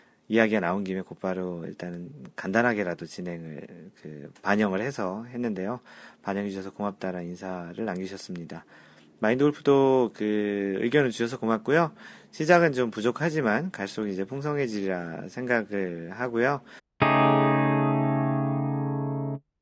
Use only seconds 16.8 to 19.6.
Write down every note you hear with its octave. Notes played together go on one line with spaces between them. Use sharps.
C#3 A3 D#4 G4 G#4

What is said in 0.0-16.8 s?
이야기가 나온 김에 곧바로 일단은 간단하게라도 진행을 그 반영을 해서 했는데요. 반영해 주셔서 고맙다라는 인사를 남기셨습니다. 마인드 골프도 그 의견을 주셔서 고맙고요. 시작은 좀 부족하지만 갈수록 이제 풍성해지리라 생각을 하고요.